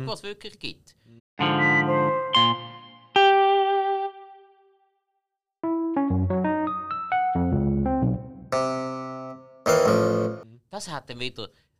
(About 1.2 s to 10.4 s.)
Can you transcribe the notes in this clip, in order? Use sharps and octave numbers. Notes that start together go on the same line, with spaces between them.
G#2 D3 F3
B6
C5
A#2 C6
G4
E4
C#4
F#2
F#3
D#4
D#6
E6
F#5
F2
C#2
C4
B1
C3
D#2 D#3 E3 F5
A1 F3